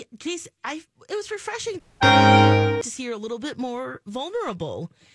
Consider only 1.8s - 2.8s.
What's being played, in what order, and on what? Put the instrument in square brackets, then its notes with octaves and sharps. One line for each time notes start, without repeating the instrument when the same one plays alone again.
[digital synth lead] G#2 [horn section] C4 C#4 [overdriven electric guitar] A#4 [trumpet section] G5